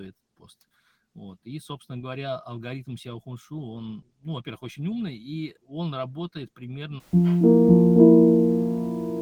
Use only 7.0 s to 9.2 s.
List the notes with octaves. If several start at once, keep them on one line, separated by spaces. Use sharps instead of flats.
F3
A#3 E4
F3
A#3 E4